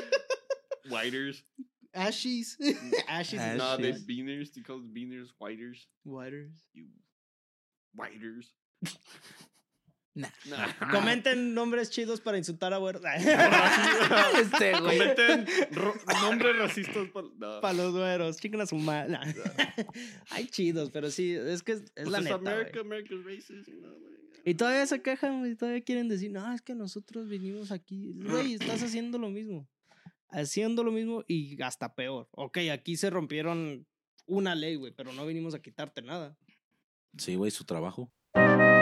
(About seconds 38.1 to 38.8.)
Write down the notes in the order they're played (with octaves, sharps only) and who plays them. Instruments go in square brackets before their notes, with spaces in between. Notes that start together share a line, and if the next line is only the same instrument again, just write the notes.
[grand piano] B2 G3 C4 D#4 G4 [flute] D#5
[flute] D5
D#5